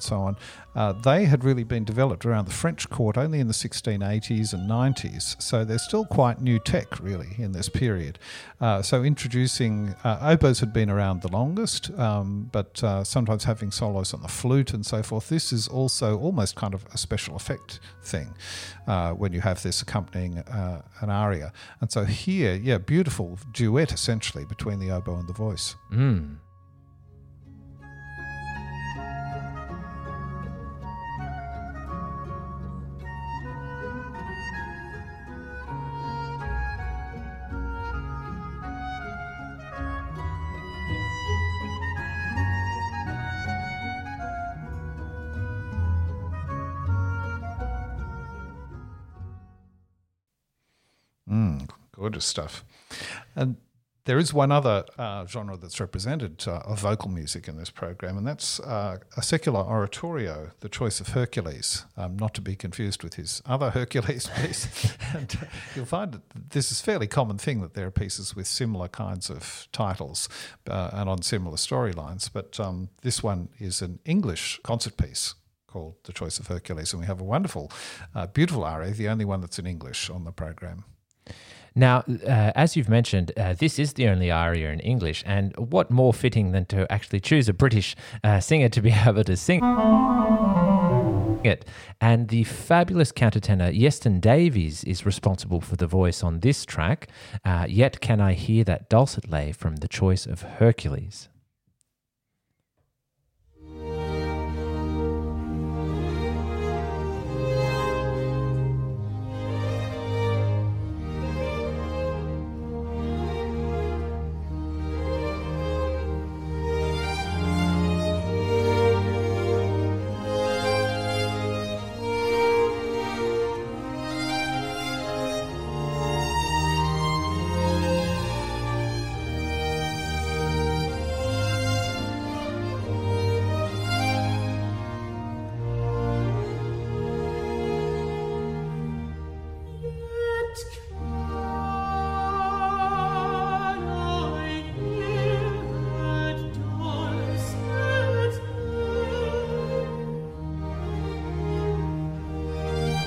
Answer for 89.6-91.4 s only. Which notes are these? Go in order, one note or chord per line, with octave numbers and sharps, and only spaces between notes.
B3
A3
C4
B3
A3
A3
G3
F3
G3
F3
B2
A2
G2
A2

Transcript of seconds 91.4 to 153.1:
it? And the fabulous countertenor Iestyn Davies is responsible for the voice on this track. Uh, Yet can I hear that dulcet lay from the choice of Hercules.